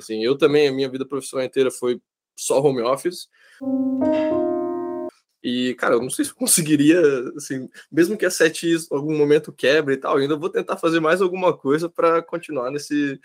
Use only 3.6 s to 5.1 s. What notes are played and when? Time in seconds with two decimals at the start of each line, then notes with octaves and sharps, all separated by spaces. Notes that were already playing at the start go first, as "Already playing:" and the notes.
Already playing: C4 C#4
4.01 D#4
4.30 F4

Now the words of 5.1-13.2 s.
E, cara, eu não sei se eu conseguiria, assim, mesmo que a 7 em algum momento quebre e tal, ainda vou tentar fazer mais alguma coisa para continuar nesse,